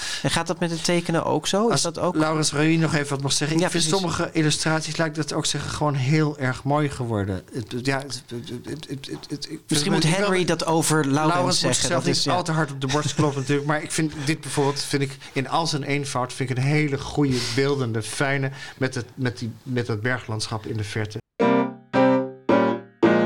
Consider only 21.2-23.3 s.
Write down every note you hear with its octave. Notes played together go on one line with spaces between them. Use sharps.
C3 G3 A#3
C3 G3 C4 G4
A#2 G3 C#4
A#2 F3 G#3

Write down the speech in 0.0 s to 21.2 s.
En gaat dat met het tekenen ook zo? Is Als dat ook... Laurens Reuy nog even wat mag zeggen. Ik vind precies. sommige illustraties, ik dat ook zeggen, gewoon heel erg mooi geworden. Ja, het, het- het- Misschien moet Henry dat over Laurens, zeggen. Dat is, al te hard op de borst kloppen natuurlijk. Maar ik vind dit bijvoorbeeld, vind ik in al zijn eenvoud, vind ik een hele goede, beeldende, fijne, met, het, met, die, met dat berglandschap in de verte.